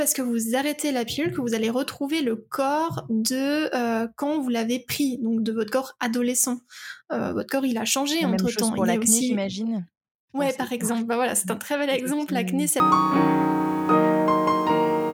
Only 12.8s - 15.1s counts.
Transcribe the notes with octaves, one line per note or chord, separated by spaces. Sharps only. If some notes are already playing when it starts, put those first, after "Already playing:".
Already playing: D#3 F#3 C#4 D#6
C#6
D#3 F#3 C#4
D#3 F#3 A#3 D#4 D#6
C6
C6
D#3 F#3 A#3 D#4 A#5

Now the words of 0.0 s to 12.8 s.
parce que vous arrêtez la pilule que vous allez retrouver le corps de euh, quand vous l'avez pris, donc de votre corps adolescent. Euh, votre corps, il a changé La entre temps. pour l'acné, aussi... j'imagine. Ouais, par exemple. Bah voilà, c'est un très bel exemple. L'acné, c'est